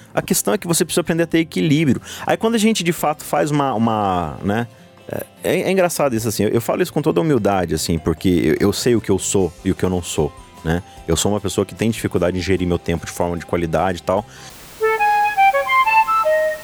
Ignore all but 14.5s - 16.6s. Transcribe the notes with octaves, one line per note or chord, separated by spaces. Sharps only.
A4
G#5
G5
C#5
C6
A5
E6
D#5